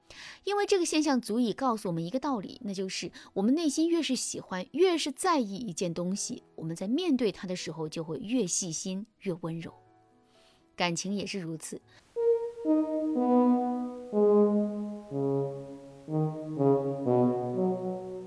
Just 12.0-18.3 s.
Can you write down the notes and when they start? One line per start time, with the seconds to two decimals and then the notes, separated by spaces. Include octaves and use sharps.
12.17 A#4
12.66 D#4
13.16 B3
14.13 G#3
15.12 C#3
16.09 D#3
16.57 C#3
17.06 B2
17.55 F#3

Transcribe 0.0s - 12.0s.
因为这个现象足以告诉我们一个道理，那就是我们内心越是喜欢，越是在意一件东西，我们在面对它的时候就会越细心、越温柔。感情也是如此，